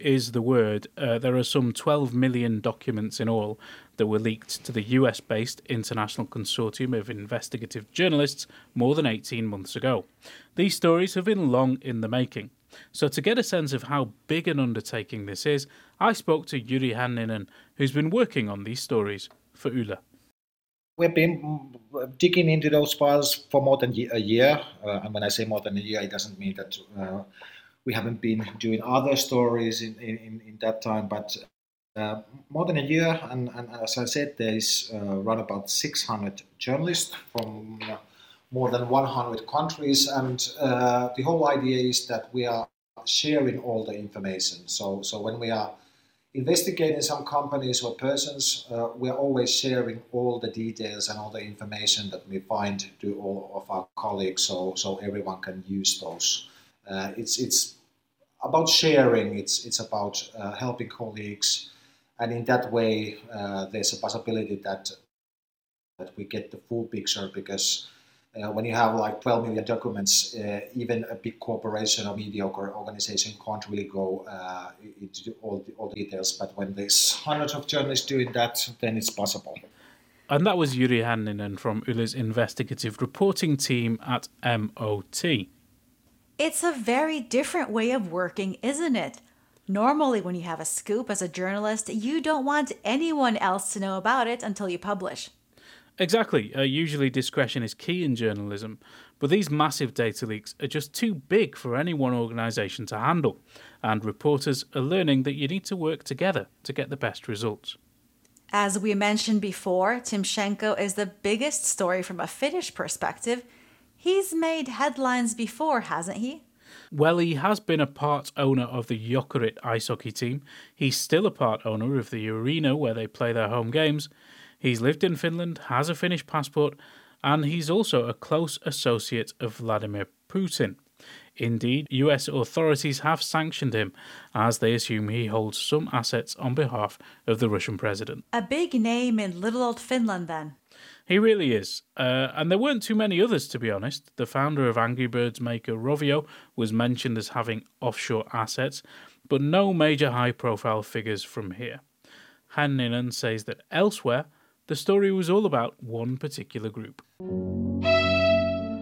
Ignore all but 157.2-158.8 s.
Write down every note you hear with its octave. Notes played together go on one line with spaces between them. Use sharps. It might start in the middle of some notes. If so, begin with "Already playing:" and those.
Already playing: F#3
F#2
F#1
C#4
F#3 E5
F#2
F#1
C#4
A3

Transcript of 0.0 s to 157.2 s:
is the word. Uh, there are some 12 million documents in all that were leaked to the US based International Consortium of Investigative Journalists more than 18 months ago. These stories have been long in the making. So, to get a sense of how big an undertaking this is, I spoke to Jyri Hänninen, who's been working on these stories for Yle. We've been digging into those files for more than a year. Uh, and when I say more than a year, it doesn't mean that uh, we haven't been doing other stories in, in, in that time, but uh, more than a year, and, and, as I said, there is uh, around about 600 journalists from more than 100 countries, and uh, the whole idea is that we are sharing all the information. So, so when we are investigating some companies or persons, uh, we are always sharing all the details and all the information that we find to all of our colleagues, so so everyone can use those. Uh, it's it's about sharing. It's it's about uh, helping colleagues, and in that way, uh, there's a possibility that that we get the full picture because. Uh, when you have like 12 million documents, uh, even a big corporation or mediocre organization can't really go uh, into all the, all the details. But when there's hundreds of journalists doing that, then it's possible. And that was Jyri Hänninen from Yle's investigative reporting team at MOT. It's a very different way of working, isn't it? Normally, when you have a scoop as a journalist, you don't want anyone else to know about it until you publish. Exactly. Uh, usually, discretion is key in journalism, but these massive data leaks are just too big for any one organisation to handle, and reporters are learning that you need to work together to get the best results. As we mentioned before, Timchenko is the biggest story from a Finnish perspective He's made headlines before, hasn't he? Well, he has been a part owner of the Jokerit ice hockey team. He's still a part owner of the arena where they play their home games. He's lived in Finland, has a Finnish passport, and he's also a close associate of Vladimir Putin. Indeed, US authorities have sanctioned him as they assume he holds some assets on behalf of the Russian president. A big name in little old Finland, then. He really is. Uh, and there weren't too many others, to be honest. The founder of Angry Birds maker Rovio was mentioned as having offshore assets, but no major high profile figures from here. Hänninen says that elsewhere, the story was all about one particular group.